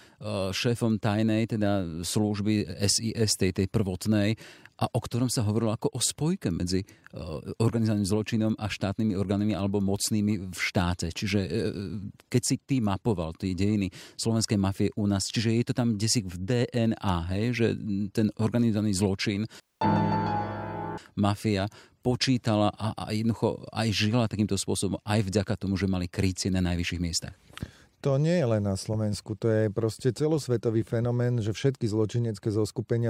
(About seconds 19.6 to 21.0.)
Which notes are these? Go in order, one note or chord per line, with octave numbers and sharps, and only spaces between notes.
A#1 G#2 E3 G#3 A5
A5
A5
G#5